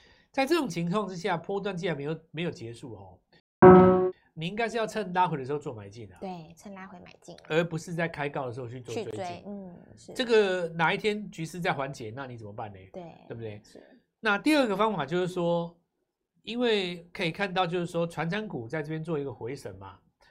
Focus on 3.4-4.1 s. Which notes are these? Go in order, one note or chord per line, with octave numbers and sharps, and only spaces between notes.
F#3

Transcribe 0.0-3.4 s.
在这种情况之下，波段既然没有没有结束哦，